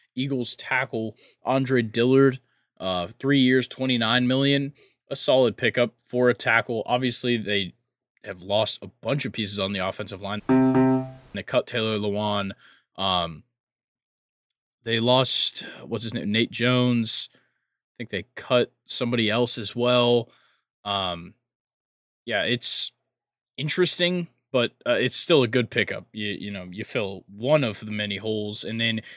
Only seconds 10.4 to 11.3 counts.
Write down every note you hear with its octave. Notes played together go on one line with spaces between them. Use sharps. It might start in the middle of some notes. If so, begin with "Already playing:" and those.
C3
C3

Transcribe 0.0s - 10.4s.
Eagles tackle Andre Dillard, uh, three years, twenty nine million, a solid pickup for a tackle. Obviously, they have lost a bunch of pieces on the offensive line.